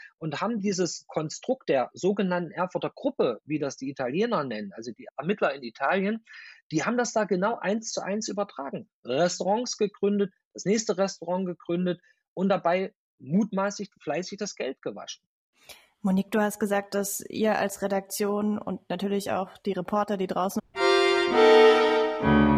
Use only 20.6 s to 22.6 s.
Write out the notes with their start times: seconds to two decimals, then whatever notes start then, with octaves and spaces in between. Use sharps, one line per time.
20.76 F4 G4 C5 F5 A#5
21.31 B3 D#4 A4 A#4 G5
22.20 D2 C#3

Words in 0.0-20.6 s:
und haben dieses Konstrukt der sogenannten Erfurter Gruppe, wie das die Italiener nennen, also die Ermittler in Italien, die haben das da genau eins zu eins übertragen. Restaurants gegründet, das nächste Restaurant gegründet und dabei mutmaßlich fleißig das Geld gewaschen. Monique, du hast gesagt, dass ihr als Redaktion und natürlich auch die Reporter, die draußen